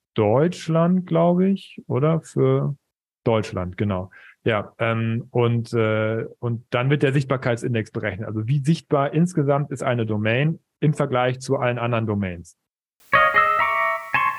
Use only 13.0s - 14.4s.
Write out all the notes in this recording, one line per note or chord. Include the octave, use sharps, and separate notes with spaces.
C#5 D#5 F5
G#4 D#5 E6
E5 A#5 C#6 D6
G#5 A5 C6 C#6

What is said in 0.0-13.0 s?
Deutschland, glaube ich, oder für Deutschland, genau. Ja, ähm, und, äh, und dann wird der Sichtbarkeitsindex berechnet. Also wie sichtbar insgesamt ist eine Domain im Vergleich zu allen anderen Domains.